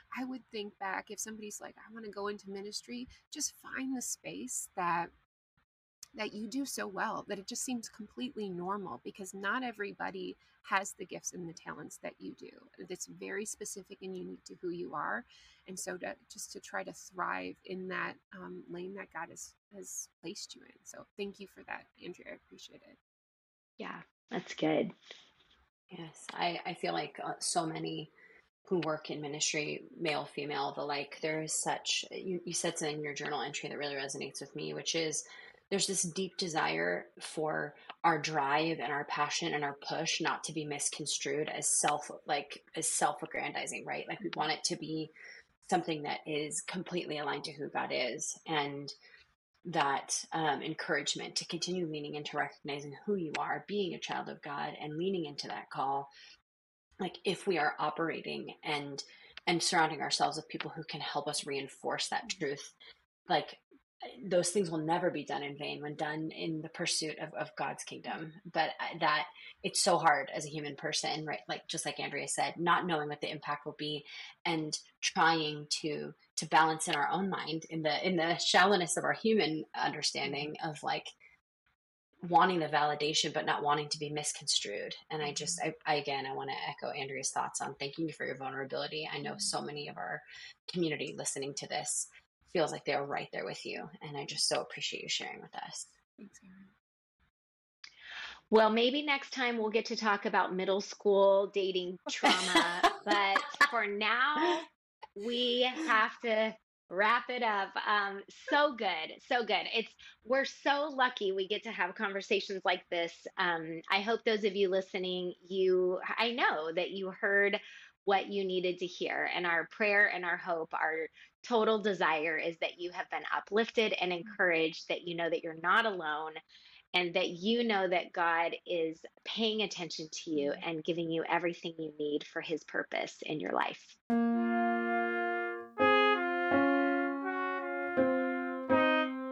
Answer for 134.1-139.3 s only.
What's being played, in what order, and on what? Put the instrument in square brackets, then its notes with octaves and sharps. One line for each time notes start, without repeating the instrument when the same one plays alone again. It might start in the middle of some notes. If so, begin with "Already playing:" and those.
Already playing: [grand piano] A#3
[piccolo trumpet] F4
[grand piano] C4 [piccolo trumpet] G#4
[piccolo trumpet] F4
[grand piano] C#4
[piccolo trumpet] F#4
F4
[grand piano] C4
[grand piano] C4 [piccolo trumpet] D#4